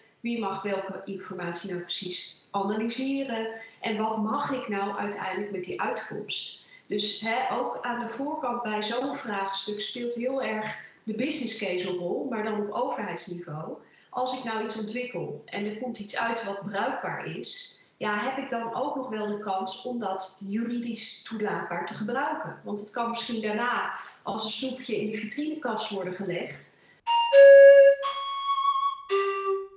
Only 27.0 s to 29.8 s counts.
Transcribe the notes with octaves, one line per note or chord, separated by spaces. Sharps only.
A#5
C#5
C#6
G4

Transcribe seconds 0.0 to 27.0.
Wie mag welke informatie nou precies analyseren? En wat mag ik nou uiteindelijk met die uitkomst? Dus ook aan de voorkant bij zo'n vraagstuk speelt heel erg de business case een rol, maar dan op overheidsniveau. Als ik nou iets ontwikkel en er komt iets uit wat bruikbaar is, ja, heb ik dan ook nog wel de kans om dat juridisch toelaatbaar te gebruiken? Want het kan misschien daarna als een snoepje in de vitrinekast worden gelegd.